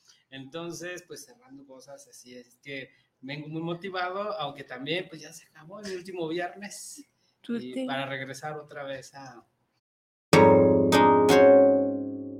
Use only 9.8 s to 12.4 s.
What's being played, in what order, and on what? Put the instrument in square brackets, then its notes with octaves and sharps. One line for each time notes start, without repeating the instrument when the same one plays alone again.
[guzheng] F2 G#2 G3 C#5 A#5
G#3 D4 D#4
C#4 F#4 C5 C#5